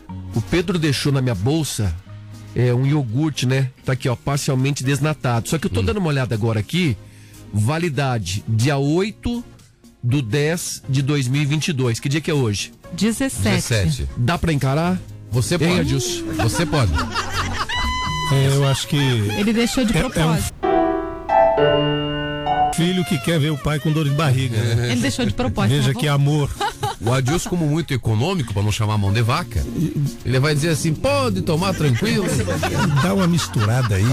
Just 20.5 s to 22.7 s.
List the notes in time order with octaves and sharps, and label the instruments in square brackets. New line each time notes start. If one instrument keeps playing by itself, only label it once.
[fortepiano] E4 F#4 G4
E5 G5 A5
[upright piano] D3
[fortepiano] F#5